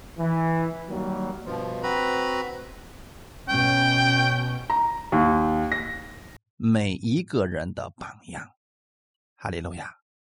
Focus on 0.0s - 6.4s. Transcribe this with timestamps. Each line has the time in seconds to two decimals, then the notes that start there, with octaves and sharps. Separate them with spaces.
0.18 E3
0.88 D#3 F#3 G3 A#3
1.46 G2 B2 F3
1.83 C4 F#4 B4 A#5 B5
3.49 B2 C#4 G5
4.70 A#5
5.12 D#2
5.72 A#6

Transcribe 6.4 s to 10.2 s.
每一个人的榜样。哈利路亚。